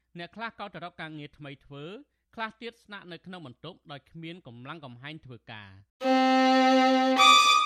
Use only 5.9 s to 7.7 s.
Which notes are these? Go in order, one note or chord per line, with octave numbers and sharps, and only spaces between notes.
C4
D6 D#6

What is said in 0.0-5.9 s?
អ្នកខ្លះក៏ទៅរកការងារថ្មីធ្វើខ្លះទៀតស្នាក់នៅក្នុងបន្ទប់ដោយគ្មានកម្លាំងកំហែងធ្វើការ